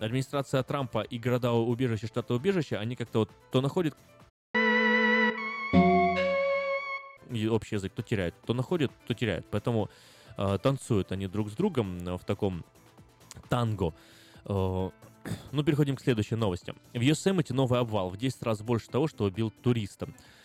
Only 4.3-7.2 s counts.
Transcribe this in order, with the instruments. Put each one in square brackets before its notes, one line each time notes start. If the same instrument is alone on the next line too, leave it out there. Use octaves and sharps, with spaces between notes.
[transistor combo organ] A3 B4 B5
C#6
[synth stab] F2 F#3 [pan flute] F5
[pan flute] C#5